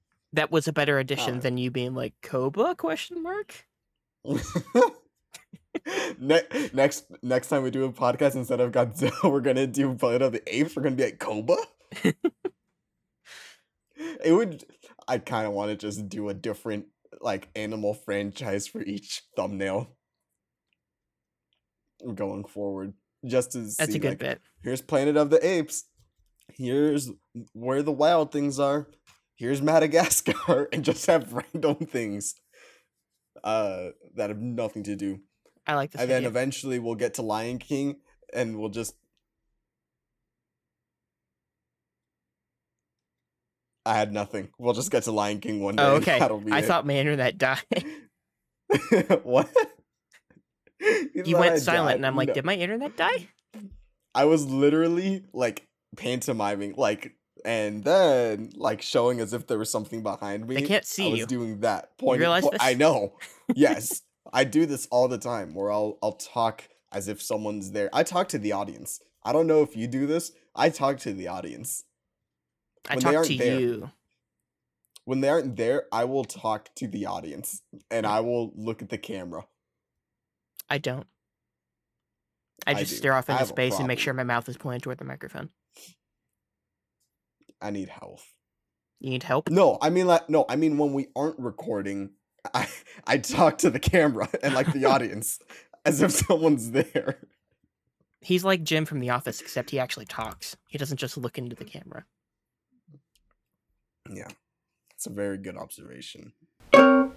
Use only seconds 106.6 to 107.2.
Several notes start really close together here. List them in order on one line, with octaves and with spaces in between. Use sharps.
C#5 C4 A#4